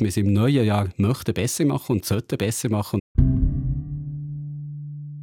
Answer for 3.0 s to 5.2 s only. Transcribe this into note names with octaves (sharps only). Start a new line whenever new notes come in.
C3
D3